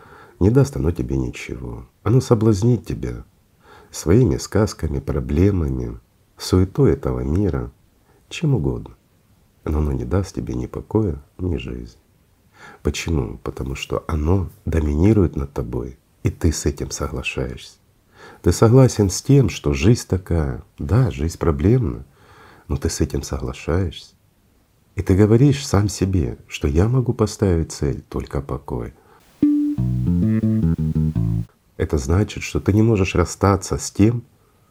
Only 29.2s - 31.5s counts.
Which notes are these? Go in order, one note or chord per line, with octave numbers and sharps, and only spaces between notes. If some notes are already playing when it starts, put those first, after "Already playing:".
D4
B1
F2
A2
A2
E2
D#2
D#2
A1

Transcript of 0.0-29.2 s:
не даст оно тебе ничего. Оно соблазнит тебя своими сказками, проблемами, суетой этого мира, чем угодно. Но оно не даст тебе ни покоя, ни жизни. Почему? Потому что оно доминирует над тобой, и ты с этим соглашаешься. Ты согласен с тем, что жизнь такая. Да, жизнь проблемна, но ты с этим соглашаешься. И ты говоришь сам себе, что я могу поставить цель только покой.